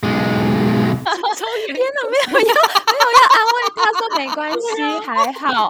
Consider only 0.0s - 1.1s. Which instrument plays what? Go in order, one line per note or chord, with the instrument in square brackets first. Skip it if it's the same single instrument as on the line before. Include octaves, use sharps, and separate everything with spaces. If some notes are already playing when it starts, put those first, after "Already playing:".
[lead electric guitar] B1 G#3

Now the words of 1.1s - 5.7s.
没有要没有要安慰他说没关系，还好。